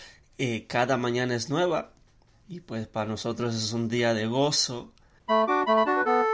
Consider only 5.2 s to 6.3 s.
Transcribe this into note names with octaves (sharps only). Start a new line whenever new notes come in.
A3 B5
D4 F#4 D6
A3 B5
B5
D4 F#4 A5
B4
B3 A4